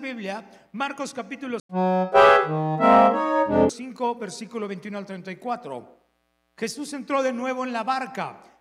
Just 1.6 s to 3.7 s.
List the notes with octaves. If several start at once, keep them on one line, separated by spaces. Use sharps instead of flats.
F#3
G4 G#4 B4 C#5 E5 G5
D#3
G#3 A#3 C4 A#4 E5
D#4 C#5
F2 C3 G#3 D4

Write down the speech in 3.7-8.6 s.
5, versículo 21 al 34, Jesús entró de nuevo en la barca